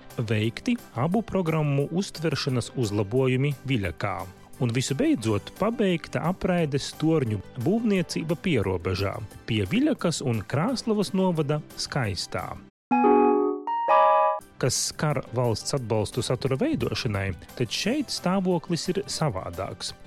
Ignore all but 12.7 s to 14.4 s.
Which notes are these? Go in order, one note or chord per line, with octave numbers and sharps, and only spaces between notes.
B3 G#5
D4 F#4 G#4
A#5
C#5 D#5 G#5 B5 D6